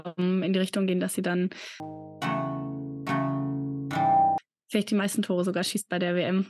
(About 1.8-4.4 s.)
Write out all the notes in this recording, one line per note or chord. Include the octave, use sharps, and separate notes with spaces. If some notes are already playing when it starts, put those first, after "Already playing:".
Already playing: G#2 D#3
E2 C#3 F#3 A3 F#5
E2 C#3 F#3 A3
G#2 E3 G3